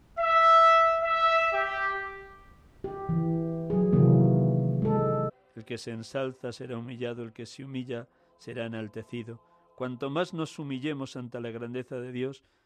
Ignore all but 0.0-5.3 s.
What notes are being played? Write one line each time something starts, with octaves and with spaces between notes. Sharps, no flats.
E5
E5
G4
G4
E3
F#3 G#4
C3 D#3 E3 F#3 A#3
G#3 A4